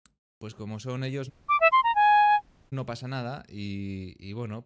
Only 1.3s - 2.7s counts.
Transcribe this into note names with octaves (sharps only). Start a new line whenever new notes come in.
D6
E5
C6
A#5
G#5